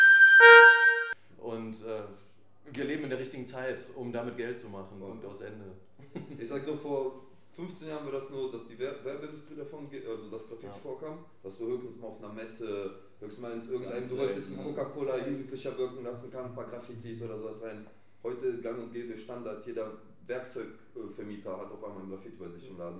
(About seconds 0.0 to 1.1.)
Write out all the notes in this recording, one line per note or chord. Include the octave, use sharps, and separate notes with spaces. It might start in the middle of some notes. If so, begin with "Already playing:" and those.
Already playing: G6
A#4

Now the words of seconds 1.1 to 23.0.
Und äh, wir leben in der richtigen Zeit, um damit Geld zu machen. Punkt aus Ende. Ich sag so, vor 15 Jahren war das nur, dass die Wer- Werbeindustrie davon, also das Graffiti Ja. vorkam, dass du höchstens mal auf einer Messe, höchstens mal ins irgendein, du wolltest einen selten, Coca-Cola Jugendlicher wirken lassen, kann ein paar Graffitis oder sowas rein. Heute gang und gäbe Standard, jeder Werkzeugvermieter hat auf einmal ein Graffiti bei sich im Laden.